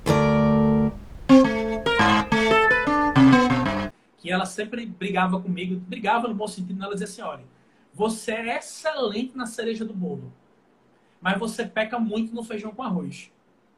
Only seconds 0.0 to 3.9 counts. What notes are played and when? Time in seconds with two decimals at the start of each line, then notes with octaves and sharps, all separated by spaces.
0.06 D2 A3 A#4 D5
1.29 C4
1.44 A3
1.86 A#4
1.99 G#2
2.32 A3
2.51 A4
2.71 B4
2.87 D4
3.16 C3
3.32 B3
3.50 B2
3.66 G2